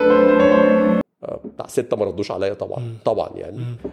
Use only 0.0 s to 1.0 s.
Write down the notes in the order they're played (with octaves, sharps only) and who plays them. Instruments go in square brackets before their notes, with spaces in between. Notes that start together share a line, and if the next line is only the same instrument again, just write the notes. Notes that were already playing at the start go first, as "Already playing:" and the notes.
Already playing: [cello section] F#3 A3 D4 [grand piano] A4 B4
[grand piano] C5
C5
C#5
C5